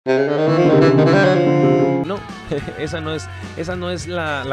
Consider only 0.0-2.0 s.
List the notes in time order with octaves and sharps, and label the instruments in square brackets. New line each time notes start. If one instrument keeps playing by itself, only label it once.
[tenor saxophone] C3
C#3
D3
D#3
[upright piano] D#3 [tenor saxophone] E3
[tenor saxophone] F3
[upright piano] D3
[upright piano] C3 [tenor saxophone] D#3
[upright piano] C#3 [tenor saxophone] E3
[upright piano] D3 [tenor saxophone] D#3
[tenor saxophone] E3
G3
F#3
F3
[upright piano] D3
C3
C3
C#3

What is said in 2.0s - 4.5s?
no, esa no es, esa no es la,